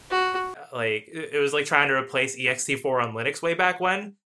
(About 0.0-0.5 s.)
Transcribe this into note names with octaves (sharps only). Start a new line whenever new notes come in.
F#4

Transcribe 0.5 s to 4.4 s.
like it was like trying to replace ext4 on Linux way back when